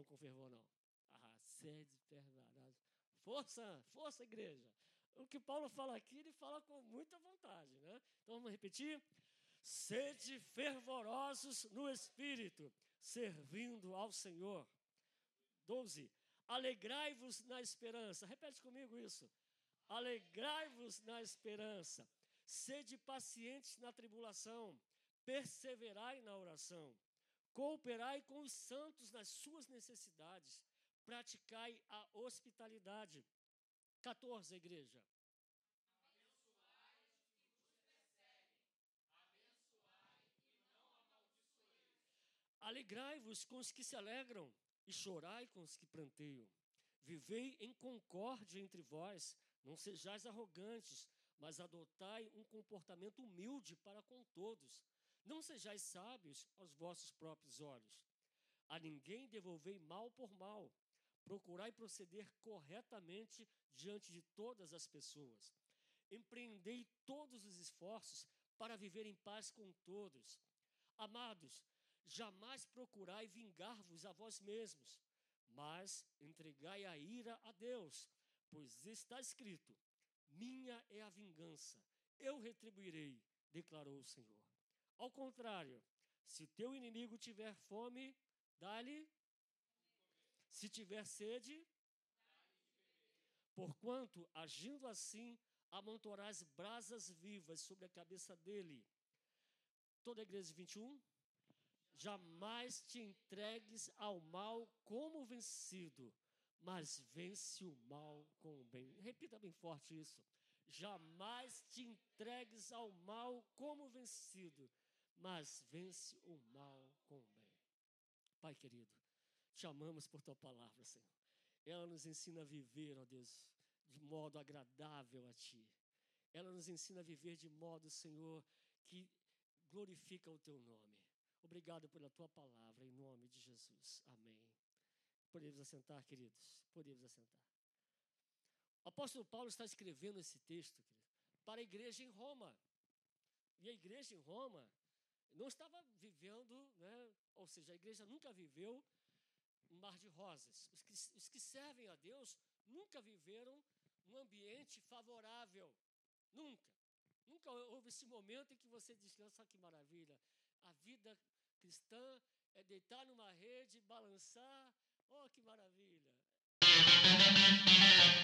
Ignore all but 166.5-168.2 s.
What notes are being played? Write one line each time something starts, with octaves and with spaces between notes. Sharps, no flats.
F3
E3
F3
F#3
G3
G3
F#3
G3
F#3
F3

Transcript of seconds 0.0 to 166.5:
com fervor, não. Ah, sedes fervorosos. Força, força, igreja. O que Paulo fala aqui, ele fala com muita vontade, né? Então vamos repetir. Sede fervorosos no espírito, servindo ao Senhor. 12. Alegrai-vos na esperança. Repete comigo isso. Alegrai-vos na esperança. Sede pacientes na tribulação. Perseverai na oração. Cooperai com os santos nas suas necessidades. Praticai a hospitalidade. 14, igreja. Alegrai-vos com os que se alegram e chorai com os que pranteiam. Vivei em concórdia entre vós, não sejais arrogantes, mas adotai um comportamento humilde para com todos. Não sejais sábios aos vossos próprios olhos. A ninguém devolvei mal por mal. Procurai proceder corretamente diante de todas as pessoas. Empreendei todos os esforços para viver em paz com todos. Amados, jamais procurai vingar-vos a vós mesmos, mas entregai a ira a Deus, pois está escrito: Minha é a vingança, eu retribuirei, declarou o Senhor. Ao contrário, se teu inimigo tiver fome, dá-lhe. Se tiver sede, porquanto, agindo assim, amontoarás brasas vivas sobre a cabeça dele. Toda a igreja 21. Jamais te entregues ao mal como vencido, mas vence o mal com o bem. Repita bem forte isso. Jamais te entregues ao mal como vencido, mas vence o mal com o bem. Pai querido, te amamos por tua palavra, Senhor. Ela nos ensina a viver, ó Deus, de modo agradável a ti. Ela nos ensina a viver de modo, Senhor, que glorifica o teu nome. Obrigado pela tua palavra, em nome de Jesus. Amém. Podemos assentar, queridos? Podemos assentar. O apóstolo Paulo está escrevendo esse texto querido, para a igreja em Roma. E a igreja em Roma não estava vivendo, né, ou seja, a igreja nunca viveu um mar de rosas. Os que, os que servem a Deus nunca viveram um ambiente favorável. Nunca. Nunca houve esse momento em que você nossa, que maravilha, a vida cristã é deitar numa rede, balançar, oh, que maravilha.